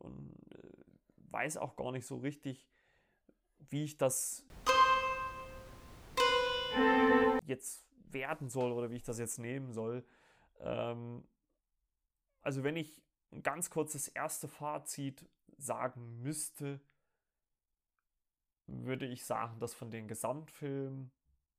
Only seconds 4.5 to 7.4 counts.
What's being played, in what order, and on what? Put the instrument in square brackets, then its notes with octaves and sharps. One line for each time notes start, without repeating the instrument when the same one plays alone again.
[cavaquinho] C5 C6 D#6
B4 C5
[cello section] B3 C4 A4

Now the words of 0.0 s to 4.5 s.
und äh, weiß auch gar nicht so richtig, wie ich das